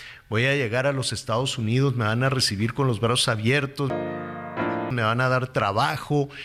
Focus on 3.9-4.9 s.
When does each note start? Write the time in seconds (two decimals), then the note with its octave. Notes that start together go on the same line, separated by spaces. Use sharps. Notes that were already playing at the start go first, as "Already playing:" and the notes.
Already playing: G2 D3 F3 A#3 D#5
4.57 A2 F3 A#3 D4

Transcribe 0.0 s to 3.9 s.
voy a llegar a los Estados Unidos, me van a recibir con los brazos abiertos,